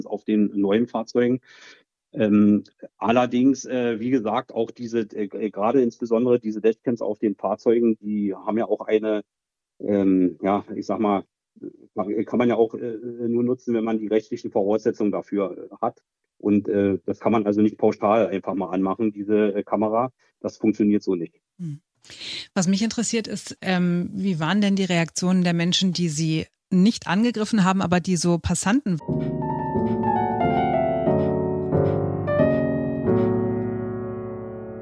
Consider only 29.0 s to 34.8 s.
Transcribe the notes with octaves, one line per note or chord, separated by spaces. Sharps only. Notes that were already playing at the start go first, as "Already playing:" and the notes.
Already playing: A#5
C#2 C3 D#3 F#3 A#3
A5
A#5
A5
A#1 A2 F#3 A3
A5
G#5
F#5
F#5
D2 C3 F3 A3 F5
G5
F#5
E5
F#2 D3 F#3 A3 D#5
A1 G2 D3 F3
D5
D#2 C#3 F#3 D#5
B1 A2 F#3